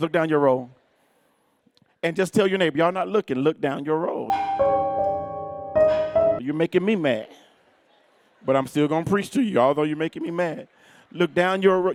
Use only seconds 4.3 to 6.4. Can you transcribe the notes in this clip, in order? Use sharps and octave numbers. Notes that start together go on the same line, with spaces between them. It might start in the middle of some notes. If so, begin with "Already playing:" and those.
Already playing: G5
C#5
D5
D#5
E5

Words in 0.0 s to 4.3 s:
Look down your row. And just tell your neighbor, y'all not looking, look down your row.